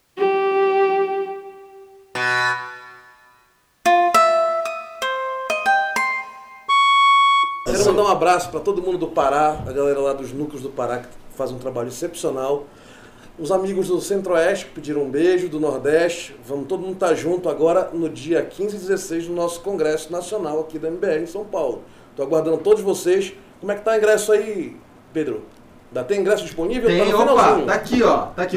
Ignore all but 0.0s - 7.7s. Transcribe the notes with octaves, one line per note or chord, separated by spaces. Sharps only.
G4
B2
F4
E5
D#6
C5
D#5
G5
C6
C#6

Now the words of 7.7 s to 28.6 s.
Quero mandar um abraço para todo mundo do Pará, a galera lá dos núcleos do Pará que faz um trabalho excepcional. Os amigos do Centro-Oeste que pediram um beijo, do Nordeste. Vamos todo mundo estar junto agora no dia 15 e 16 do nosso Congresso Nacional aqui da MBR em São Paulo. Estou aguardando todos vocês. Como é que tá o ingresso aí, Pedro? Ainda tem ingresso disponível? Tem, tá no opa, tá aqui, ó. Tá aqui.